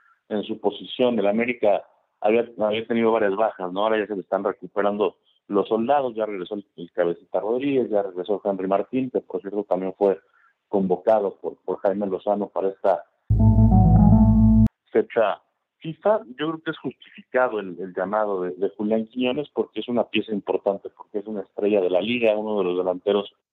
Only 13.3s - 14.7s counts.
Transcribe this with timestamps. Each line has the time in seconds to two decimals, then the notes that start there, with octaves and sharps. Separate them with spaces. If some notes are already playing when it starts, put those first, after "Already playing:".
Already playing: A1 G#2
13.40 A3
13.58 A3
13.71 F#3
13.85 E3
13.94 F#3
13.99 G#3
14.12 A3